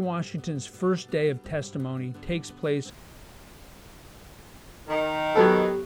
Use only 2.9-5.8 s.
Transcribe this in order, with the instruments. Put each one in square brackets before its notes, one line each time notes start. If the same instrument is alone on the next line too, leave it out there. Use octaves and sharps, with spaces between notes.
[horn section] D#3
[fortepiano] F#3 B3 A4 [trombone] G4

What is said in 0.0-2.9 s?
Washington's first day of testimony takes place